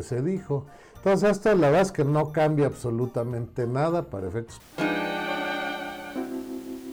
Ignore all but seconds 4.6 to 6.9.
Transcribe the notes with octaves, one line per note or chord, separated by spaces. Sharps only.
F3 G#3 D4 D#4 B4 F#5 G5
C#5
C4 E4 F#4